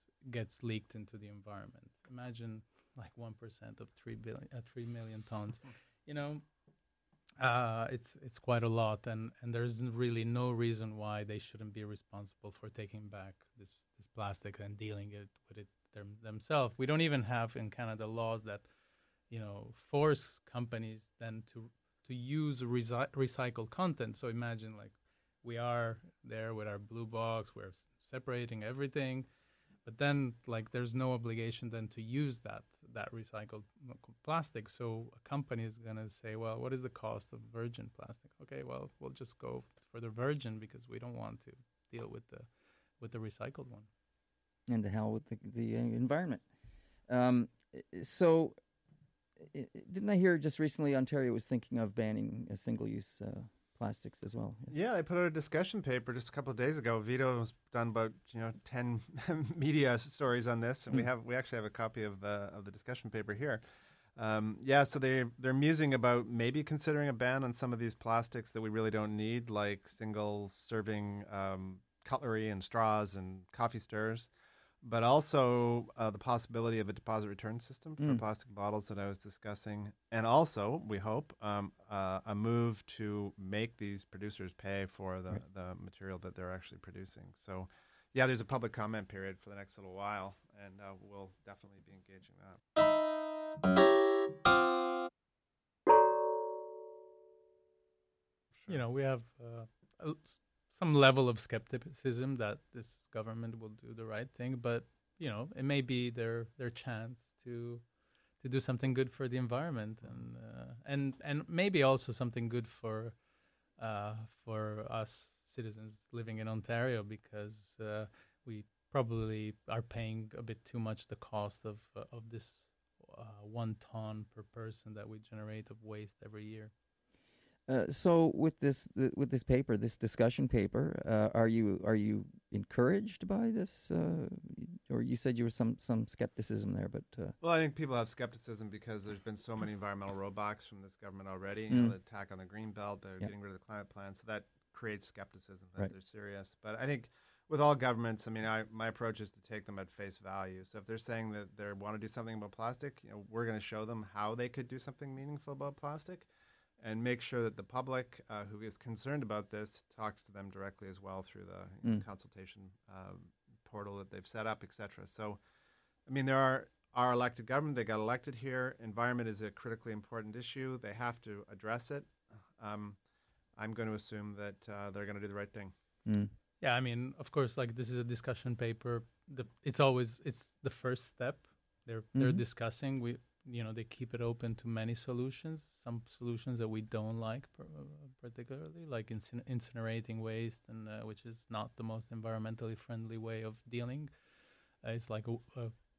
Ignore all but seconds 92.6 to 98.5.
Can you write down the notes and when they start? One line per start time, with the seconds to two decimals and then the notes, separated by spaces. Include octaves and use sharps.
92.77 D#4 E5 B5
93.64 F#2
93.76 E4 G4 C#5 A#5
94.45 C4 F4 F5 F#5 D6 D#6
95.87 F#4 A4 C#5 D5 A#5 C#6